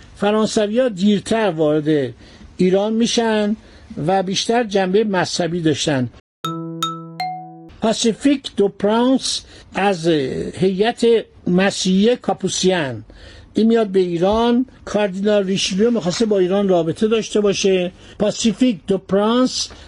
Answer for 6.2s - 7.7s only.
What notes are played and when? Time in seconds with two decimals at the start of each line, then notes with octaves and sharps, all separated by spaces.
6.44 E3 E6
6.83 E6
7.20 F#5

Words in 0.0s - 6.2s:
فرانسوی ها دیرتر وارد ایران میشن و بیشتر جنبه مذهبی داشتن.